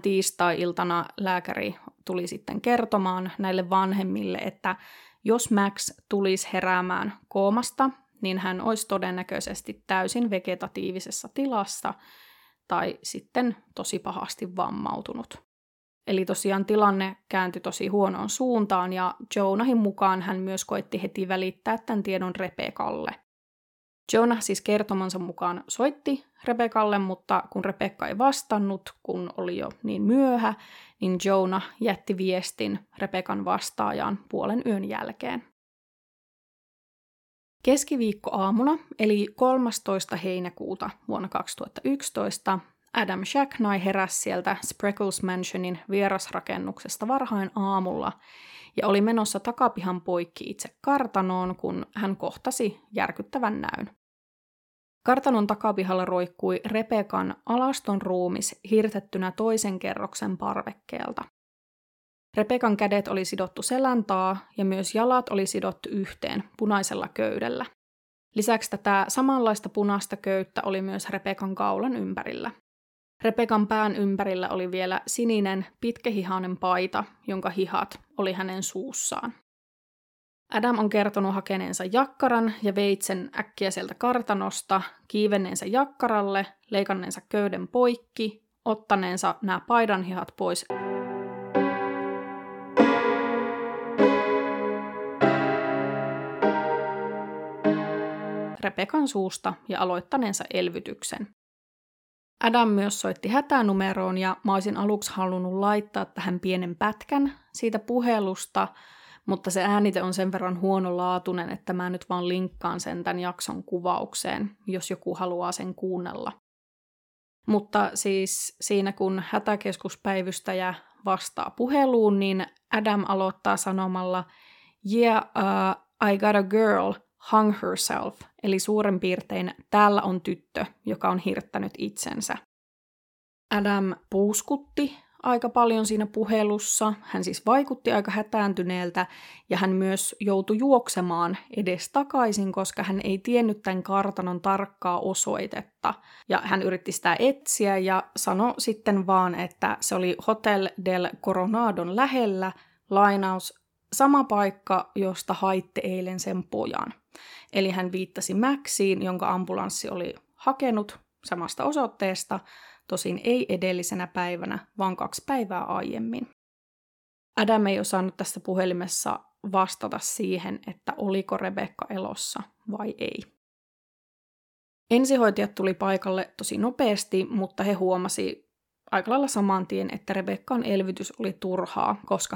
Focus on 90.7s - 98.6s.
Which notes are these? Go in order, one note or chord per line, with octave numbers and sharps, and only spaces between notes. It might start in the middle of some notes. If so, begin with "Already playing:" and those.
Already playing: B2 G3 B3 G4 B4
G3 C#4 G4 B4
A#3 C#4 G#4 B4
G#3 C#4 G#4 B4
C#3 G#3 C#4 E4 G4
G#3 D#4 G4 A#4
D#3 G#3 D#4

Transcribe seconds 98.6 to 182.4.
Repekan suusta ja aloittaneensa elvytyksen. Adam myös soitti hätänumeroon ja mä olisin aluksi halunnut laittaa tähän pienen pätkän siitä puhelusta, mutta se äänite on sen verran huonolaatuinen, että mä nyt vaan linkkaan sen tämän jakson kuvaukseen, jos joku haluaa sen kuunnella. Mutta siis siinä kun hätäkeskuspäivystäjä vastaa puheluun, niin Adam aloittaa sanomalla Yeah, uh, I got a girl, hung herself, eli suurin piirtein täällä on tyttö, joka on hirttänyt itsensä. Adam puuskutti aika paljon siinä puhelussa, hän siis vaikutti aika hätääntyneeltä ja hän myös joutui juoksemaan edes takaisin, koska hän ei tiennyt tämän kartanon tarkkaa osoitetta. Ja hän yritti sitä etsiä ja sanoi sitten vaan, että se oli Hotel del Coronadon lähellä, lainaus, sama paikka, josta haitte eilen sen pojan. Eli hän viittasi Maxiin, jonka ambulanssi oli hakenut samasta osoitteesta, tosin ei edellisenä päivänä, vaan kaksi päivää aiemmin. Adam ei osannut tässä puhelimessa vastata siihen, että oliko Rebekka elossa vai ei. Ensihoitajat tuli paikalle tosi nopeasti, mutta he huomasi aika lailla saman tien, että Rebekkan elvytys oli turhaa, koska